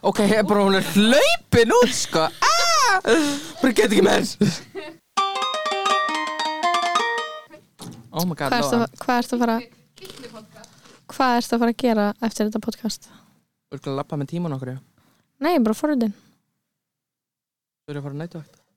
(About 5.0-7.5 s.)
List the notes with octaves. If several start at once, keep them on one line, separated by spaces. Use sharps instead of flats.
G4 D6
C5
D#6
D#5
D6
G4
D#6
D#5 D6
D#4
C6
D#4
A#5
D#4
F4 C6
D6
F4 C6
D#6
A#4 D6
D#5